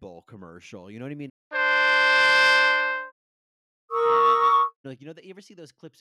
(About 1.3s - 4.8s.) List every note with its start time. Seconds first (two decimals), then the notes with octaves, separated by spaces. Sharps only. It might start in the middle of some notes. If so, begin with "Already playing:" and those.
1.53 D4 C5
3.91 A#4 C#6 D#6 E6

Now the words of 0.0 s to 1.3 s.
Bull commercial. You know what I mean?